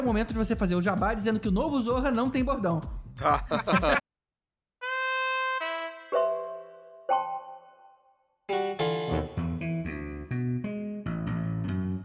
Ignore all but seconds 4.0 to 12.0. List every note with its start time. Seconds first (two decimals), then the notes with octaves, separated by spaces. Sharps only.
4.83 C5
5.61 E4
6.12 G4 B4 C5 E5 C6
7.09 C5 G5 A5 C6
8.49 G3 F#4
8.79 D3 E3 F4
9.07 D#2 B2
9.37 E2
9.61 E3
9.85 D2
10.31 B2
10.64 G#3
11.06 A1
11.27 A1
11.68 F#2